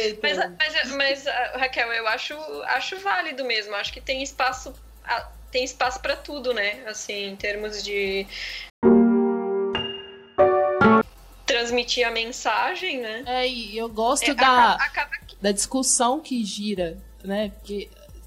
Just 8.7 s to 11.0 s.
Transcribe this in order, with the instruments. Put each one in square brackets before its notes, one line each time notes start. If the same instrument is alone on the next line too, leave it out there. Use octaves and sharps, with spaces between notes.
[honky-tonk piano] G3 A#3
F7
F#4 D5
[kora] A3 C#4 [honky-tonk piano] C#6